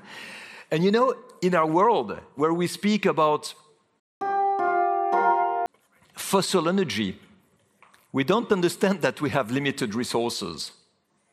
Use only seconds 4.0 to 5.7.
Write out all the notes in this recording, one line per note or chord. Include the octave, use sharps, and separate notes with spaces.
G4
F4
F4 A#4 C6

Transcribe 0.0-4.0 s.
and you know, in our world where we speak about